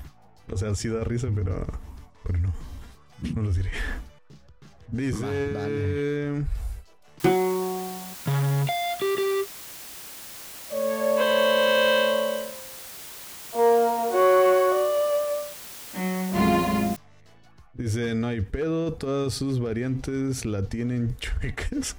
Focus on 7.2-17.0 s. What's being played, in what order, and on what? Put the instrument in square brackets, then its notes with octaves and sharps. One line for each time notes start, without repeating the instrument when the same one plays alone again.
[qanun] F#3
[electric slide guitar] C#3
F5
G4
G4
[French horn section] A3 C#5 D5
[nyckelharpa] C5 B5
[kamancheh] A#3 A#4
F#4 C#5
D5
[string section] F#3
[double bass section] A1 F2 G#3 [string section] F#3 F4